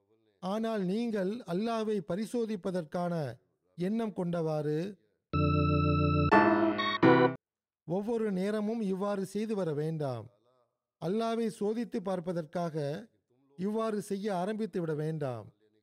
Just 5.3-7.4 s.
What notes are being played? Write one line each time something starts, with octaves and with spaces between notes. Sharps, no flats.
F2 D3 E6
A#1 G#2 E4 A5
C#6 A#6
C3 E3 F#4 B4 B5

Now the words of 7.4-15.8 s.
ஒவ்வொரு நேரமும் இவ்வாறு செய்து வர வேண்டாம். அல்லாவை சோதித்து பார்ப்பதற்காக இவ்வாறு செய்ய ஆரம்பித்து விட வேண்டாம்.